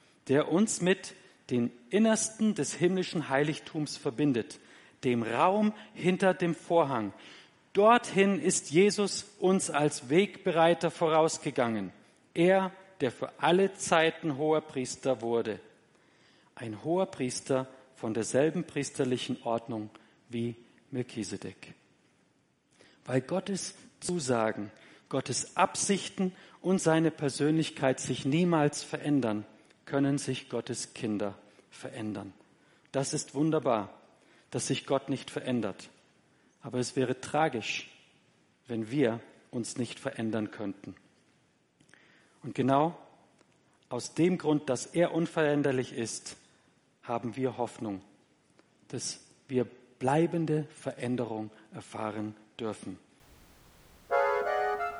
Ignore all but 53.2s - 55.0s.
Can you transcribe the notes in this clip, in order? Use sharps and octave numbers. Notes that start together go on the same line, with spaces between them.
G#4 A4 B4 C#5 F5
G#4 D5 D#5 F#5 F#6
F5 E6